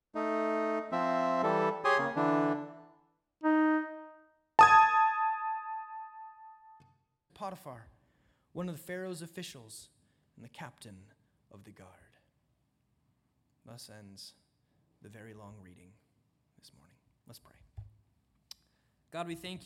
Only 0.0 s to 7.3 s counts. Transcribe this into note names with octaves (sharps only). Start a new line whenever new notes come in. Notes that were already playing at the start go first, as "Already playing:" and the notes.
A3 D#4
F3 C4 E5
E3 G3 A4
G4 G#4 C#5 G#5 C6 D#6
C#3 A#3
D3 E3 D4
D#4
A5 D#6 G#6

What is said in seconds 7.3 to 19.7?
Potiphar, one of the Pharaoh's officials and the captain of the guard. Thus ends the very long reading this morning. Let's pray. God, we thank